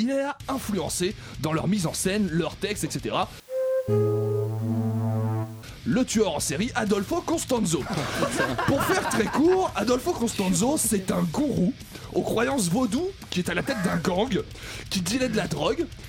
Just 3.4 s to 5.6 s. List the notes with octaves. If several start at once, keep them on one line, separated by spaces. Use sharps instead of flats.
C5
A2 G#4
A#3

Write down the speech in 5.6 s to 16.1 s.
Le tueur en série Adolfo Constanzo. Pour faire très court, Adolfo Constanzo, c'est un gourou aux croyances vaudou qui est à la tête d'un gang, qui dealait de la drogue,